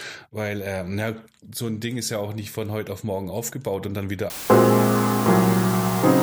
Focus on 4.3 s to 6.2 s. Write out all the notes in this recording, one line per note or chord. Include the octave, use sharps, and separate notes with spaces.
A#1 A#2 G#3 C4 F#4
C2 A#2 F#3
C#3 F#3 C4 D#4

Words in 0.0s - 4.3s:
weil äh, na, so ein Ding ist ja auch nicht von heute auf morgen aufgebaut und dann wieder